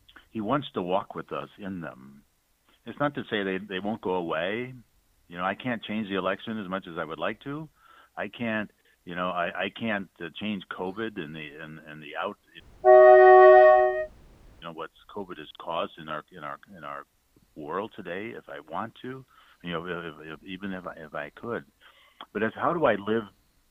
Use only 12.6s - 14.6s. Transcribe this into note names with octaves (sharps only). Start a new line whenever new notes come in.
F#4 D#5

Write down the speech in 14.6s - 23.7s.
know, what COVID has caused in our in our in our world today. If I want to, you know, if, if, even if I if I could, but it's how do I live